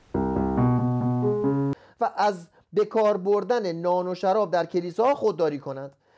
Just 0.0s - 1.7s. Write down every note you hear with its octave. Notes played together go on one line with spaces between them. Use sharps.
C2
C2
B2
B2
B2
G#3
C#3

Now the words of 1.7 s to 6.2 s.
و از به بردن نان و شراب در کلیساها خودداری کنند